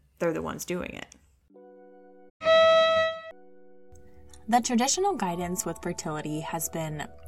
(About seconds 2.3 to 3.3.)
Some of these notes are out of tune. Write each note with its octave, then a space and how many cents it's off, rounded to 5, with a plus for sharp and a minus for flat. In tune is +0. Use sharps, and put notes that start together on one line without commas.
E5 -25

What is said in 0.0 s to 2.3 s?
they're the ones doing it.